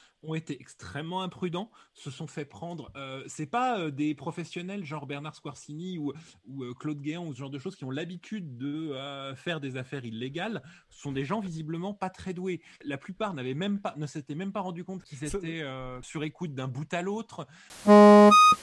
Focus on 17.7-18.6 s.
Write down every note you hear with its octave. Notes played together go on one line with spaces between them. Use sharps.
G#3
D#6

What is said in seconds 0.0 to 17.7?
ont été extrêmement imprudents, se sont fait prendre. Euh, c'est pas euh, des professionnels genre Bernard Squarcini ou, ou euh, Claude Guéant ou ce genre de choses qui ont l'habitude de euh, faire des affaires illégales. Ce sont des gens visiblement pas très doués. La plupart n'avaient même pas, ne s'étaient même pas rendu compte qu'ils étaient euh, sur écoute d'un bout à l'autre.